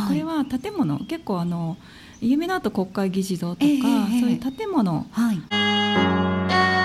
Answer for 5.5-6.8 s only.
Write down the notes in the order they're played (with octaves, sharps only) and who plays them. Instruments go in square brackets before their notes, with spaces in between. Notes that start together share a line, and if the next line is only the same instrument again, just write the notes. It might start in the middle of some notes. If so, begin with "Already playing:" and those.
Already playing: [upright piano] G#2 [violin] G#4
[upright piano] F#2
[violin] F#4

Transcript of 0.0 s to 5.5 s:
これは建物結構あの有名だと国会議事堂とか、ええええそういう建物はい。